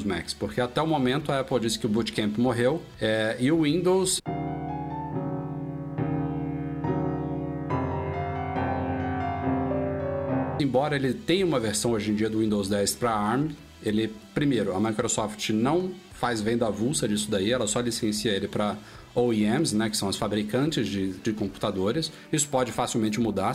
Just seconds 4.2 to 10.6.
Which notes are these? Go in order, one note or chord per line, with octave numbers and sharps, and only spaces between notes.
D#2 C#3 F#3 F5
F#5
G#5
A5
D#2 C#3 F#3
D#2 C#3 F#3
D#2 C#3 F#3 A#5
G1 F2 C3 B5
A#5
F5
F#5
G1 F2 C3 G5
F#5
F5
G1 F2 C3
D5
C#5
G1 F2 C3 D#5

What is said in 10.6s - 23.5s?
embora ele tenha uma versão hoje em dia do Windows 10 para ARM, ele, primeiro, a Microsoft não faz venda avulsa disso daí, ela só licencia ele para OEMs, né, que são as fabricantes de, de computadores. Isso pode facilmente mudar.